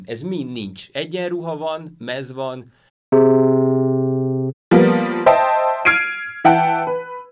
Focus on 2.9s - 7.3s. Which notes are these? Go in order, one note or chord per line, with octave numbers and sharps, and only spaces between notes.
C3 G#4
F3 G3 A#3 B3
C5 D#5 E5 G5 A5
F6 G#6 C7 D7 D#7
E3 E5 F#5 G5 A5
B4